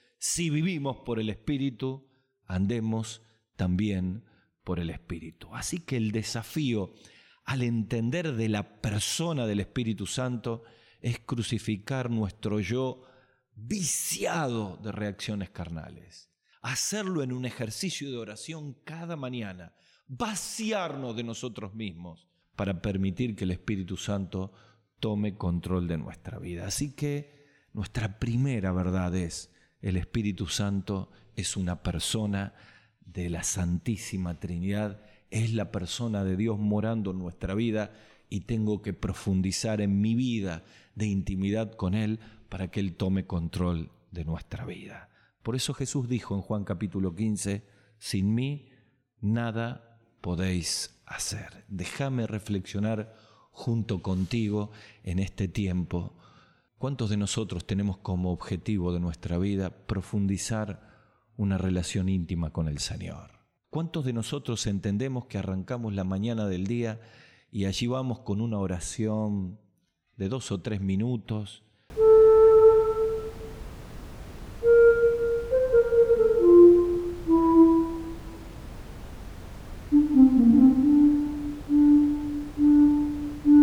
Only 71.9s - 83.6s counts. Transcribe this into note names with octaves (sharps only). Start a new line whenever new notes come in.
A4
A#4
C5
A#4
A#4
A#4
A4
F4
E4
D4
C4
A#3
D4
C4
D4
D4
D4
D4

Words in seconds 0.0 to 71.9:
si vivimos por el espíritu, andemos también por el Espíritu. Así que el desafío al entender de la persona del Espíritu Santo es crucificar nuestro yo viciado de reacciones carnales. Hacerlo en un ejercicio de oración cada mañana, vaciarnos de nosotros mismos para permitir que el Espíritu Santo tome control de nuestra vida. Así que nuestra primera verdad es, el Espíritu Santo es una persona de la Santísima Trinidad, es la persona de Dios morando en nuestra vida y tengo que profundizar en mi vida de intimidad con Él para que Él tome control de nuestra vida. Por eso Jesús dijo en Juan capítulo 15, sin mí nada podéis hacer. Déjame reflexionar junto contigo en este tiempo. ¿Cuántos de nosotros tenemos como objetivo de nuestra vida profundizar una relación íntima con el Señor. ¿Cuántos de nosotros entendemos que arrancamos la mañana del día y allí vamos con una oración de dos o tres minutos,